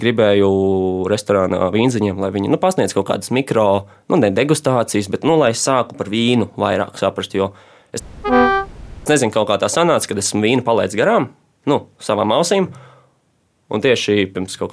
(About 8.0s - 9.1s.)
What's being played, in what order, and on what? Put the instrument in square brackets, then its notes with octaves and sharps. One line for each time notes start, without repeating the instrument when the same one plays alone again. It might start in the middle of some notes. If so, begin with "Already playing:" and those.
[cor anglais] G#4
[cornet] B3 [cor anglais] G4